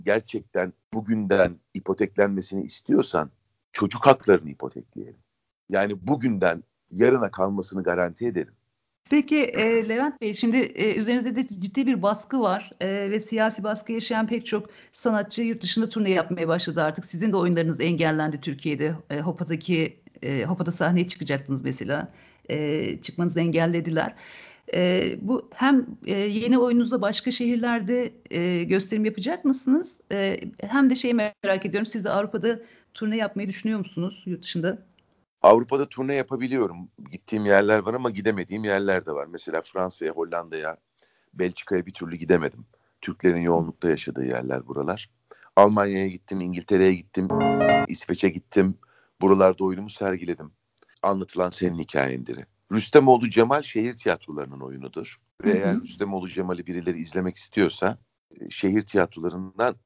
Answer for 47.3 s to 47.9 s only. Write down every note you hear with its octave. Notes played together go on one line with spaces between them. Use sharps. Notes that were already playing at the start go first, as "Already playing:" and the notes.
Already playing: F#2 C#3 A3
F5
D#5
F5